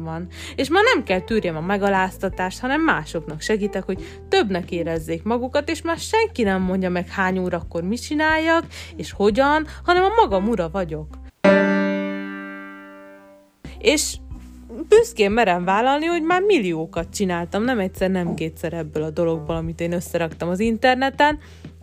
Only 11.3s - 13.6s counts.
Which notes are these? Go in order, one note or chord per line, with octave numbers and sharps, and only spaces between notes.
G3 D4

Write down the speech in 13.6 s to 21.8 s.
És büszkén merem vállalni, hogy már milliókat csináltam, nem egyszer, nem kétszer ebből a dologból, amit én összeraktam az interneten,